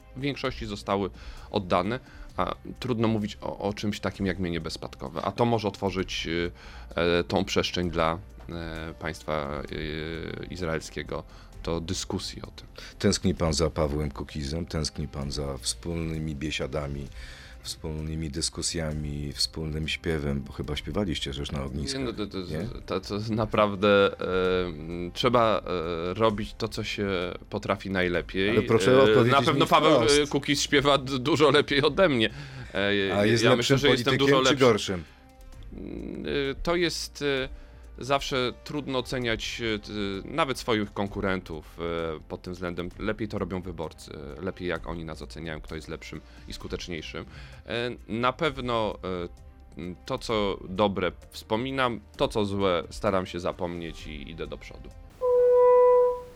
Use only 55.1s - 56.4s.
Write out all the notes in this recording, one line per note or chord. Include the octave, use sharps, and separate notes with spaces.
B4